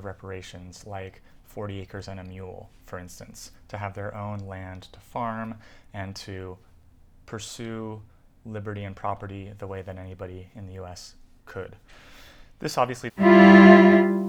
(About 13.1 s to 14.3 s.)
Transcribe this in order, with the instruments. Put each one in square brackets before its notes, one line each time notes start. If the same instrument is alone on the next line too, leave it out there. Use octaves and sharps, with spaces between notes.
[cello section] G3 E4 F4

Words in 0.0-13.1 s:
of reparations, like 40 acres and a mule, for instance, to have their own land to farm and to pursue liberty and property the way that anybody in the US could. This obviously